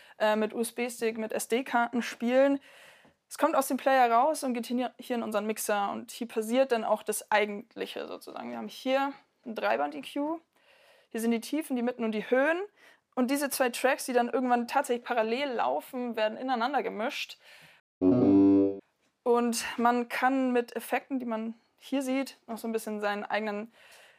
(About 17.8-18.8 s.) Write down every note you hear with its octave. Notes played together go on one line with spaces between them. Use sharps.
F#2
B2
G2